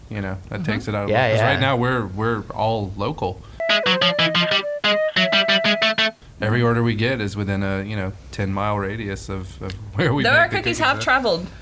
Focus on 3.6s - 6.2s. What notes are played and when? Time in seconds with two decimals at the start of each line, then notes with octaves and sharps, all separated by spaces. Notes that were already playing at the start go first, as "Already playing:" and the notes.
Already playing: E5
3.70 G#3
3.83 F#3 B4
3.92 C5
4.01 F3 C#5
4.10 D5
4.19 E3 D#5
4.35 F3
4.40 D#5
4.52 G3
4.62 D5
4.85 G#3 D#5
5.17 F#3 E5
5.34 G3
5.50 G3
5.66 G#3
5.82 A3
5.99 A3